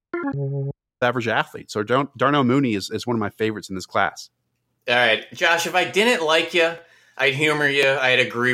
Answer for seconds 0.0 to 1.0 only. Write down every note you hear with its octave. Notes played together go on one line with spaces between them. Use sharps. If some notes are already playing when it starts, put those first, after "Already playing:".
F4
C#4
C#3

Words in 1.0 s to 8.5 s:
average athlete. So Dar- Darnell Mooney is, is one of my favorites in this class. All right, Josh, if I didn't like you, I'd humor you, I'd agree